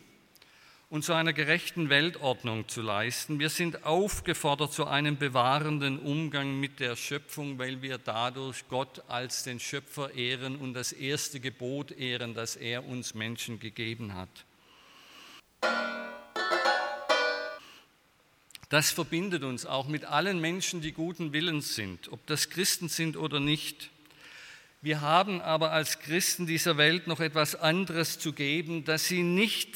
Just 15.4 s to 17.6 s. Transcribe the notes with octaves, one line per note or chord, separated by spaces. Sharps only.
G3 A#3 C#4 D4 D#5
F#4 A4
C5 E5 F5 A5
A#4 C#5 D5 F#5 G#5
D4 G4 B4 D#5 G5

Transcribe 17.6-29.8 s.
Das verbindet uns auch mit allen Menschen, die guten Willens sind, ob das Christen sind oder nicht. Wir haben aber als Christen dieser Welt noch etwas anderes zu geben, das sie nicht